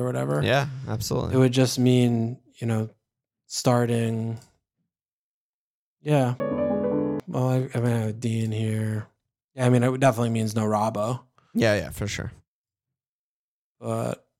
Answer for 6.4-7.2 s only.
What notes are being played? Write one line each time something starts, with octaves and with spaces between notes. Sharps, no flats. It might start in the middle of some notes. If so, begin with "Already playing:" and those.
Already playing: D3 G#3 B3 C#5 D5
E2
D5
G#3
B4
D3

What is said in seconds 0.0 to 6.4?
whatever. Yeah, absolutely. It would just mean, you know, starting Yeah.